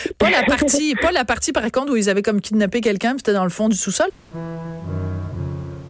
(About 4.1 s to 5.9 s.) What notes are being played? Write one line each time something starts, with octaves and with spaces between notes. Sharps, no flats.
E3
F#2 D#3
F2 C#3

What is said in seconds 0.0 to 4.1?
pas la partie, pas la partie par contre où ils avaient comme kidnapper quelqu'un, c'était dans le fond du sous-sol.